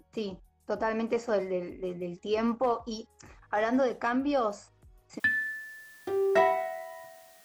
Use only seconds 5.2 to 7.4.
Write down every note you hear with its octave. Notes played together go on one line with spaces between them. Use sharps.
A6
G4
E5 F#5 B5 A#6